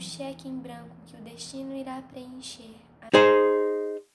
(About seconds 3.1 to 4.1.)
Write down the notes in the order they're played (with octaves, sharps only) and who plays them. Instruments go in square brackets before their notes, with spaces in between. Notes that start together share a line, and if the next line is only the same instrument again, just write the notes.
[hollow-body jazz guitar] D#4 G#4 C5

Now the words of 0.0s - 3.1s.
cheque em branco que o destino irá preencher à